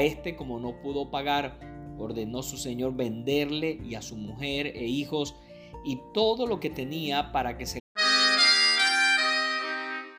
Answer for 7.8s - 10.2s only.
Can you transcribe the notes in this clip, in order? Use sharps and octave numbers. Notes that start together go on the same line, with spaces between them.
G#3 C4 G4 D#5
A#3 D#4 G4 F5
C4 F4 G5
C4 G4 D#5
C4 D#4 G4